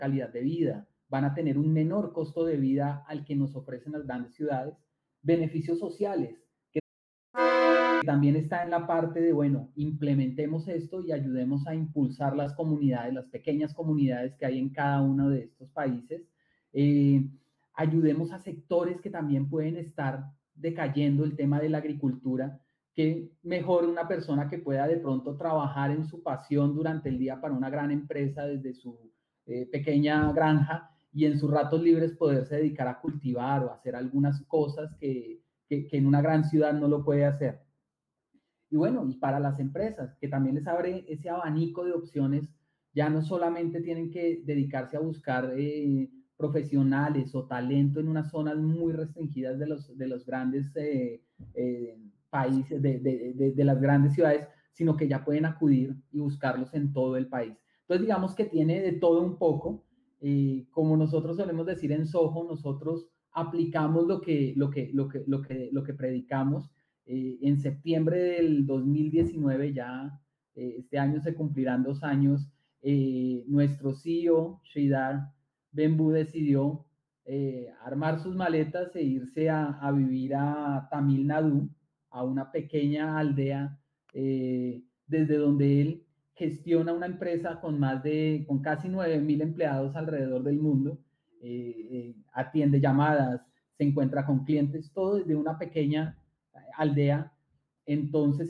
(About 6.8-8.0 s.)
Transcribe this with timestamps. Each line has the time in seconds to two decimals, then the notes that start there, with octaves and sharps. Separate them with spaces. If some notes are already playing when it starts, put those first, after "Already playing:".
7.36 B3 E4 C5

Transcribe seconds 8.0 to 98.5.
también está en la parte de, bueno, implementemos esto y ayudemos a impulsar las comunidades, las pequeñas comunidades que hay en cada uno de estos países. Eh, ayudemos a sectores que también pueden estar decayendo, el tema de la agricultura, que mejor una persona que pueda de pronto trabajar en su pasión durante el día para una gran empresa desde su eh, pequeña granja y en sus ratos libres poderse dedicar a cultivar o hacer algunas cosas que, que, en una gran ciudad no lo puede hacer. Y bueno, y para las empresas, que también les abre ese abanico de opciones, ya no solamente tienen que dedicarse a buscar eh, profesionales o talento en unas zonas muy restringidas de los, de los grandes eh, países, de, las grandes ciudades, sino que ya pueden acudir y buscarlos en todo el país. Entonces, digamos que tiene de todo un poco. Eh, como nosotros solemos decir en Soho, nosotros aplicamos lo que, lo que, lo que, lo que, lo que predicamos. Eh, en septiembre del 2019, ya eh, este año se cumplirán dos años, nuestro CEO, Sridhar Bembu, decidió armar sus maletas e irse a, vivir a Tamil Nadu, a una pequeña aldea eh, desde donde él gestiona una empresa con más de, con casi 9 mil empleados alrededor del mundo, eh, eh, atiende llamadas, se encuentra con clientes, todo desde una pequeña aldea. Entonces